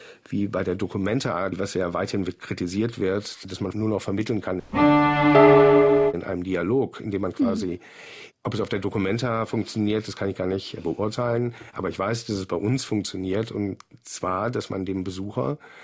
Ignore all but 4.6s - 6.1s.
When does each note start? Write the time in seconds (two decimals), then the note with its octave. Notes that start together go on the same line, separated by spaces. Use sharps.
4.74 D3 D4
5.35 G#4 E5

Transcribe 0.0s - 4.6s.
wie bei der Dokumenta, was ja weiterhin kritisiert wird, dass man nur noch vermitteln kann